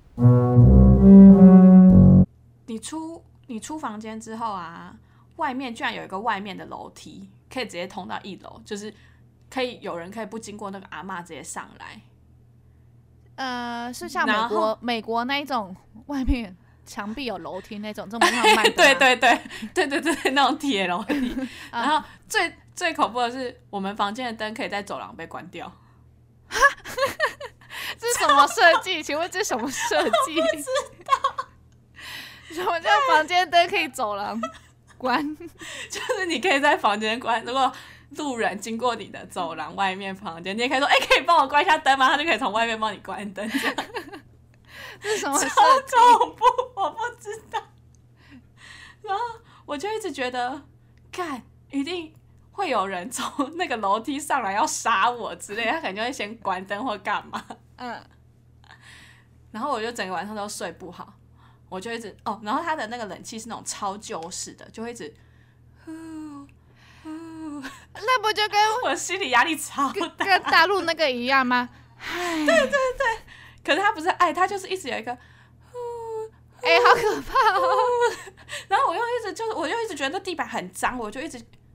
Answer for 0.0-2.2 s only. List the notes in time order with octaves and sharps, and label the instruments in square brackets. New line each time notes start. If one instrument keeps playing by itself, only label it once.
[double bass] B2
C2
G3
F#3
F#1